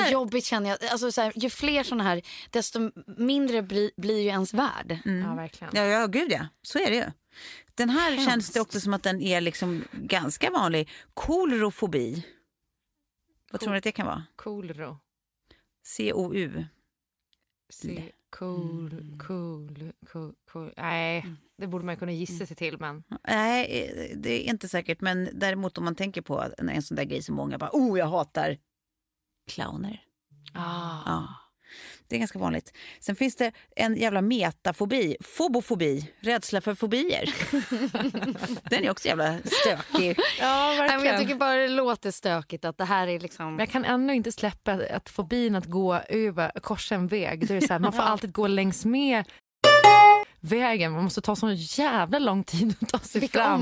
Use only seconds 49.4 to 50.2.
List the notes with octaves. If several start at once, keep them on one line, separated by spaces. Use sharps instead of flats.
D5
G#4